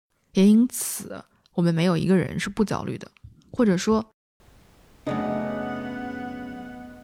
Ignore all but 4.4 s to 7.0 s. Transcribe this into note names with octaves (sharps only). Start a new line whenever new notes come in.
F#2 A#2 C#3 A3 B3 D4 D#5 F#5